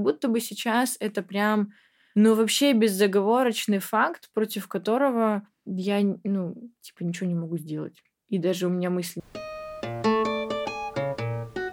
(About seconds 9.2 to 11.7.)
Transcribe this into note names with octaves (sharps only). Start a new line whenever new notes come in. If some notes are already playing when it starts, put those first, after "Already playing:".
D#5
A#2
A3
D5
D5
G#5
C#3
A#2
F#4